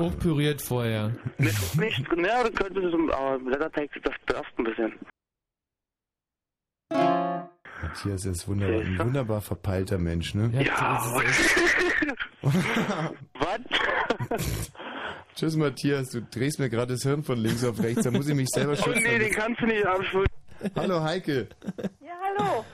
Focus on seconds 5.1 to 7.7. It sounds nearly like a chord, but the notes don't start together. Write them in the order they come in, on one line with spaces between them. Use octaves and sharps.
E4 C#4 F4 F3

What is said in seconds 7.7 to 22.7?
Matthias ist wunderbar, ein wunderbar verpeilter Mensch, ne? Ja, Was? Tschüss Matthias, du drehst mir gerade das Hirn von links auf rechts, da muss ich mich selber Oh schützen. nee, den kannst du nicht abschulden. Hallo Heike. Ja, hallo.